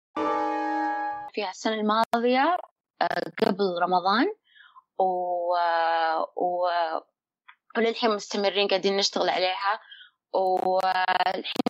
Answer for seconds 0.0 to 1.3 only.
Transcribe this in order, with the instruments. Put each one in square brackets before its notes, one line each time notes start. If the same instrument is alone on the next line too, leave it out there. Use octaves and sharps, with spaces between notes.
[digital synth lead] D#4 [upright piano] A4 B4 [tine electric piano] D5 A5 D6 [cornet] G#5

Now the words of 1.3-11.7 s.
فيها السنة الماضية آه، قبل رمضان. و... و... وللحين مستمرين قاعدين نشتغل عليها. والحين